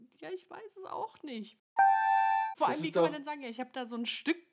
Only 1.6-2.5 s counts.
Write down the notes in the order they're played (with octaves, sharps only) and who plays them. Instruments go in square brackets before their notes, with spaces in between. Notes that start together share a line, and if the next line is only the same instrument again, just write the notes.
[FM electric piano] G5 [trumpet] A5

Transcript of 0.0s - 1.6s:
Ja, ich weiß es auch nicht.